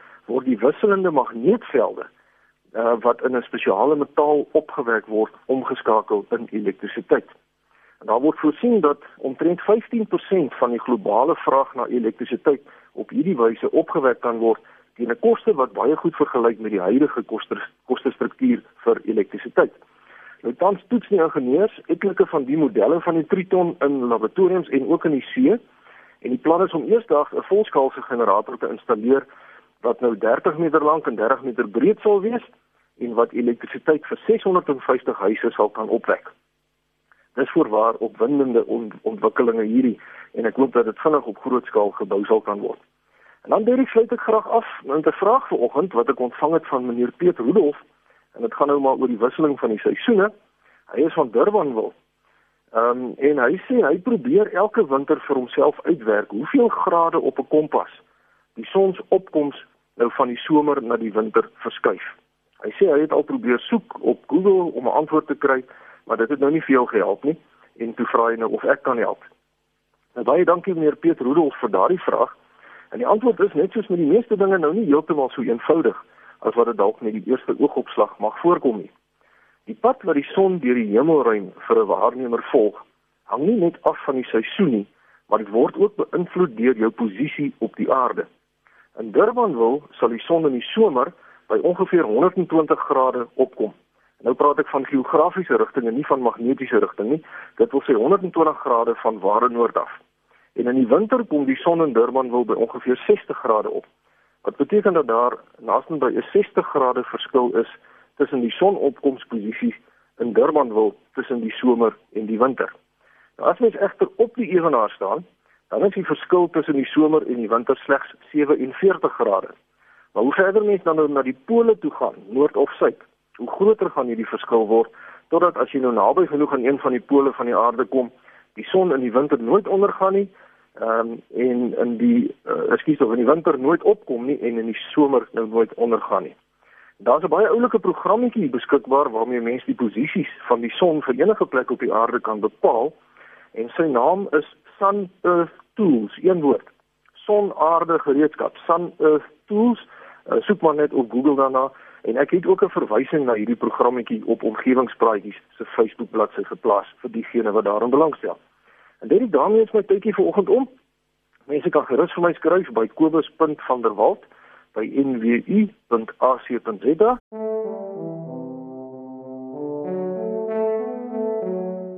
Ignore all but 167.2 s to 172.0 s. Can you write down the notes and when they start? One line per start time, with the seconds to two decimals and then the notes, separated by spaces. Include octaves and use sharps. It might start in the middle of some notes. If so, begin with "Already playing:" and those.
167.32 A3
167.64 G3
167.95 E3
168.26 C3
168.90 C3
169.21 C3
169.53 D3
169.84 F#3
170.16 A3
170.48 A3
170.79 B3
171.10 A3
171.42 F#3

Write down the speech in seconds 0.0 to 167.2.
word die wisselende magneetvelde uh, wat in 'n spesiale metaal opgewerk word omgeskakel in elektrisiteit. En daar word voorsien dat omtrent 15% van die globale vraag na elektrisiteit op hierdie wyse opgewek kan word teen 'n koste wat baie goed vergelyk met die huidige kostestruktuur vir elektrisiteit. Nou tans toets die ingenieurs etlike van die modelle van die Triton in laboratoriums en ook in die see en die plan is om eersdag 'n volskaalse generator te installeer wat nou 30 meter lank en 30 meter breed sal wees en wat elektrisiteit vir 650 huise sal kan opwek. Dis voorwaar opwindende on ontwikkelinge hierdie en ek hoop dat dit vinnig op groot skaal gebou sal kan word. En dan Derek sluit ek graag af met 'n vraag vanoggend wat ek ontvang het van meneer Piet Rudolf en dit gaan nou maar oor die wisseling van die seisoene. Hy is van Durbanville. Ehm um, en hy sê hy probeer elke winter vir homself uitwerk hoeveel grade op 'n kompas die sonsopkoms nou van die somer na die winter verskuif. Hy sê hy het al probeer soek op Google om 'n antwoord te kry, maar dit het nou nie veel gehelp nie en toe vra hy nou of ek kan help. Nou baie dankie meneer Piet Rudolf vir daardie vraag. En die antwoord is net soos met die meeste dinge nou nie heeltemal so eenvoudig as wat dit dalk met die eerste oogopslag mag voorkom nie. Die pad wat die son deur die hemelruim vir 'n waarnemer volg, hang nie net af van die seisoen nie, maar dit word ook beïnvloed deur jou posisie op die aarde. In Durbanville sal die son in die somer by ongeveer 120 grade opkom. Nou praat ek van geografiese rigtinge, nie van magnetiese rigting nie. Dit wil sê 120 grade van ware noord af. En in die winter kom die son in Durbanville by ongeveer 60 grade op. Wat beteken dat daar naaste by 'n 60 grade verskil is tussen die sonopkomsposisies in Durbanville tussen die somer en die winter. Nou as mens egter op die ewenaar staan, dan is die verskil tussen die somer en die winter slegs 47 grade. Maar hoe verder mens dan nou na die pole toe gaan, noord of suid, hoe groter gaan hierdie verskil word totdat as jy nou naby genoeg aan een van die pole van die aarde kom, die son in die winter nooit ondergaan nie, ehm um, en in die uh, ekskuus of in die winter nooit opkom nie en in die somer nou nooit ondergaan nie. Daar's 'n baie oulike programmetjie beskikbaar waarmee mense die posisies van die son vir enige plek op die aarde kan bepaal en sy naam is Sun Earth Tools, een woord. Son aarde gereedskap, Sun Earth Tools. Uh, soek maar net op Google daarna en ek het ook 'n verwysing na hierdie programmetjie op omgewingspraatjies se Facebook bladsy geplaas vir diegene wat daarin belangstel. En dit is daarmee is my tydjie vanoggend om. Mense kan gerus vir my skryf by kobus.vanderwalt by nwu.ac.za